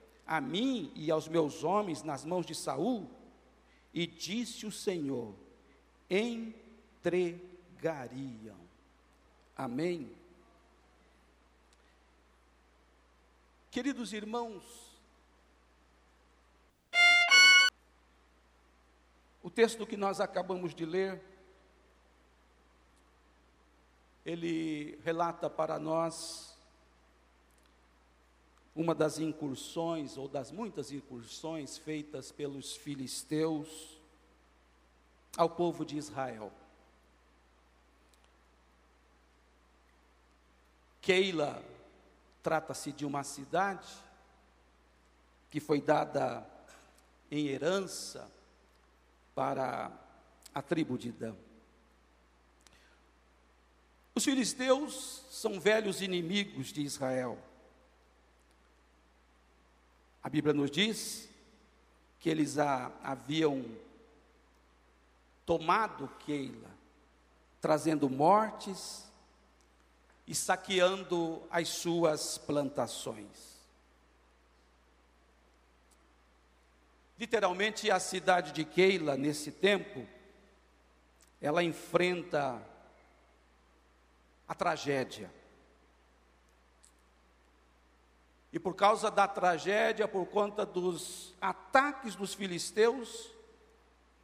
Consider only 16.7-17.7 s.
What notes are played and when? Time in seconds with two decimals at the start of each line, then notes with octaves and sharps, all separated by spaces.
16.95 F5
17.31 C#6 F#6